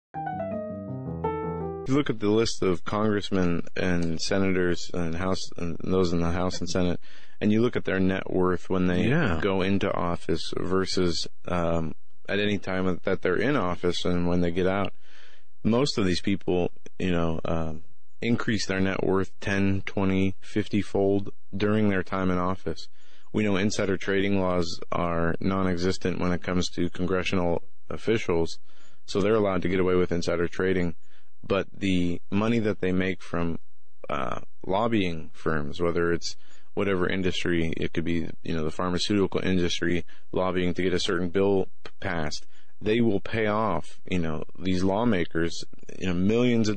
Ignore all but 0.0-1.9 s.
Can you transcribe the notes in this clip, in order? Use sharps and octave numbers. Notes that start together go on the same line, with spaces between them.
D#3 G5
F#5
G2
E5
A3 D#5
G2
C3
E2
D#3 A4
E2
E3 G4